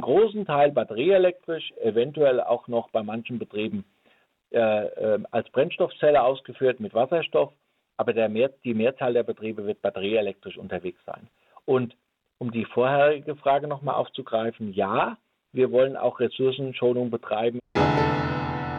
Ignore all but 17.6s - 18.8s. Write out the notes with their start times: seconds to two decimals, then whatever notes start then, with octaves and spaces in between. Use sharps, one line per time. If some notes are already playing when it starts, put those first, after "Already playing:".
17.75 F1 E2 D3 G#4
17.97 A4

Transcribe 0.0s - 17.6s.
großen Teil batterieelektrisch, eventuell auch noch bei manchen Betrieben äh, äh, als Brennstoffzelle ausgeführt mit Wasserstoff, aber Mehr, die Mehrzahl der Betriebe wird batterieelektrisch unterwegs sein. Und um die vorherige Frage nochmal aufzugreifen, ja, wir wollen auch Ressourcenschonung betreiben,